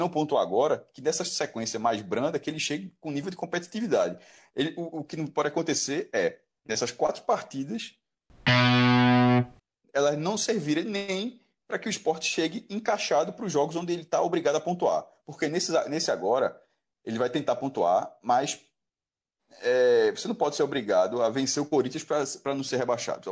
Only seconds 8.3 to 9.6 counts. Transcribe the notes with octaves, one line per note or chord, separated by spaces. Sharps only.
B2